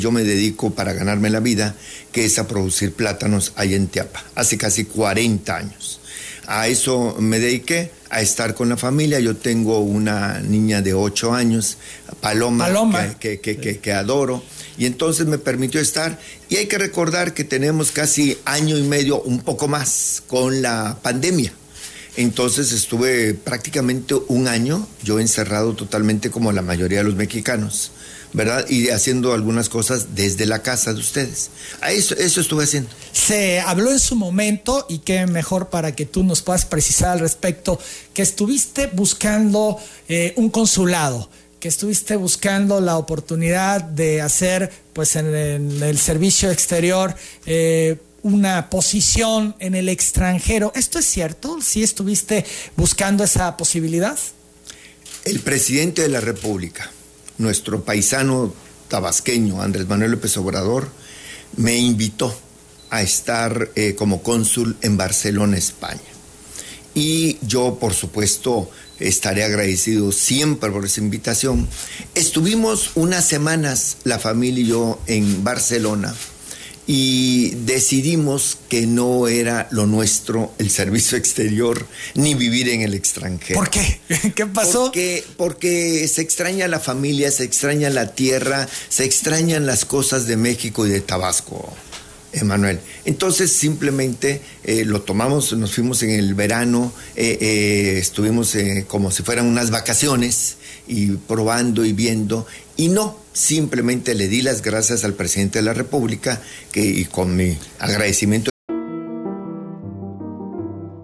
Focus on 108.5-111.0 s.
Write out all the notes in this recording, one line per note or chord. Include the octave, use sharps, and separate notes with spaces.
A#3 E4
E3
A#3
G3
E3
E3
G2
G3
A#3 D#4
G3
F4
G2 E4
E3